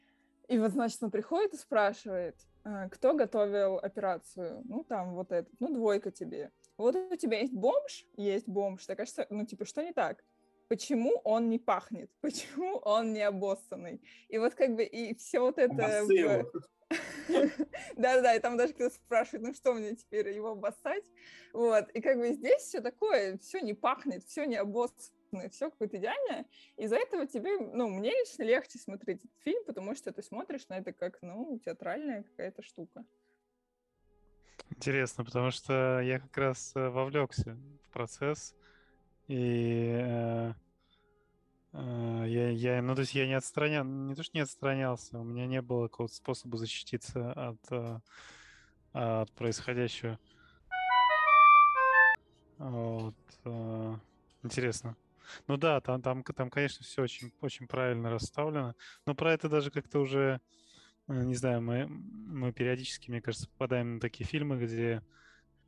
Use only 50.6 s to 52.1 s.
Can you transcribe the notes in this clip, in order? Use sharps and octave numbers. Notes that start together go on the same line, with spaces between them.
F#5
B5
D#5
D6
C5
A5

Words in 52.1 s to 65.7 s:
Вот, э, интересно. Ну да, там, там, там, конечно, все очень, очень правильно расставлено. Но про это даже как-то уже, э, не знаю, мы, мы периодически, мне кажется, попадаем на такие фильмы, где